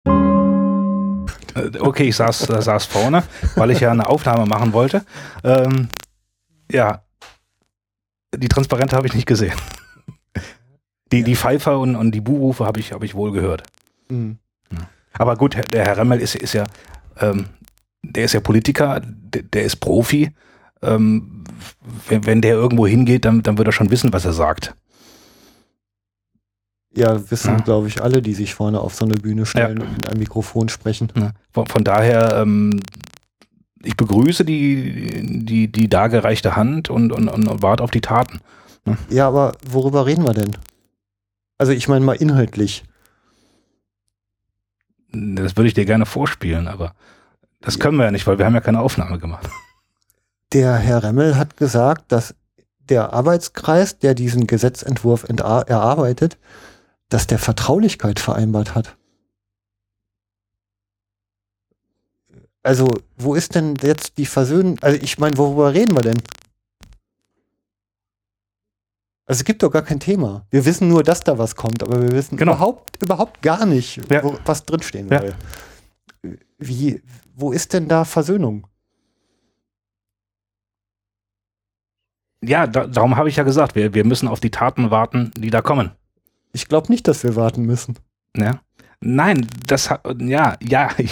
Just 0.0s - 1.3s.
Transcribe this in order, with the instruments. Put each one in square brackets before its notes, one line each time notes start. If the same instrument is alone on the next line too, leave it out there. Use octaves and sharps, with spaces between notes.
[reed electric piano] D#2 G3 C6 [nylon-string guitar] C#4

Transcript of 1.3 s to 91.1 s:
Äh, okay, ich saß, saß vorne, weil ich ja eine Aufnahme machen wollte. Ähm, ja, die Transparente habe ich nicht gesehen. Die, ja. die Pfeifer und, und die Buhrufe habe ich, hab ich wohl gehört. Mhm. Aber gut, der Herr Remmel ist, ist ja, ähm, der ist ja Politiker, der, der ist Profi. Ähm, wenn, wenn der irgendwo hingeht, dann, dann wird er schon wissen, was er sagt. Ja, wissen, ja. glaube ich, alle, die sich vorne auf so eine Bühne stellen ja. und mit einem Mikrofon sprechen. Von, von, daher, ähm, ich begrüße die, die, die dargereichte Hand und, und, und warte auf die Taten. Ja, aber worüber reden wir denn? Also ich meine mal inhaltlich. Das würde ich dir gerne vorspielen, aber das können wir ja nicht, weil wir haben ja keine Aufnahme gemacht. Der Herr Remmel hat gesagt, dass der Arbeitskreis, der diesen Gesetzentwurf erarbeitet, dass der Vertraulichkeit vereinbart hat. Also, wo ist denn jetzt die Versöhnung? Also, ich meine, worüber reden wir denn? Also, es gibt doch gar kein Thema. Wir wissen nur, dass da was kommt, aber wir wissen Genau. überhaupt, überhaupt gar nicht, Ja. wo, was drinstehen Ja. soll. Wie, wo ist denn da Versöhnung? Ja, da, darum habe ich ja gesagt, wir, wir müssen auf die Taten warten, die da kommen. Ich glaube nicht, dass wir warten müssen. Ja? Nein, das hat, ja, ja,